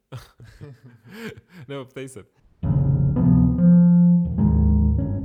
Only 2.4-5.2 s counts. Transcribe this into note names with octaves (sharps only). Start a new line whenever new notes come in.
F1 A#1 D#2 C#3
D1 C3 F3 B3
F3
D#1
D2 G#2 D#3 G#3
G1 C#4